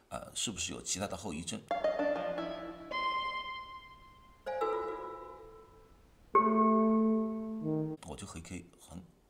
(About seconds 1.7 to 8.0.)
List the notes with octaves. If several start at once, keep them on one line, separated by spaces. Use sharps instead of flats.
F5
D#5
D4
F3
E4
C6
C5 D5 F5 G#5
E4 F#4 A4 B4 G#5 E6
F4
F#4
A3 G4
D#3